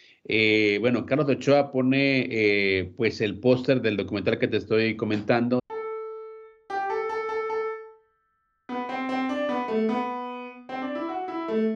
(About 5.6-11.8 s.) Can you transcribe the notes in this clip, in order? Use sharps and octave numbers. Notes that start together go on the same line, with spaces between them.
A4
G4
A4
A4
A4
A4
B3
C4
C4
D4
B3
A3
B3
C4
D4
E4
F#4
E4
A3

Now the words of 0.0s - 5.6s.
Eh, bueno, Carlos Ochoa pone eh, pues el póster del documental que te estoy comentando.